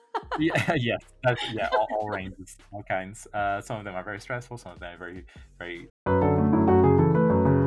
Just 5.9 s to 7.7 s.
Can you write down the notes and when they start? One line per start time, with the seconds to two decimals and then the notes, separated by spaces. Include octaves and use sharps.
6.06 F#2 B4
6.22 D3 A4
6.38 A3
6.53 F#2 E4
6.68 F#2 F#4
6.83 C#3 G#4
6.98 E3 A4
7.14 A3 B4
7.30 F#2
7.45 C#3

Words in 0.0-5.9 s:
yeah, yeah, yeah, all, all, ranges, all kinds. Uh, some of them are very stressful. Some of them are very, very.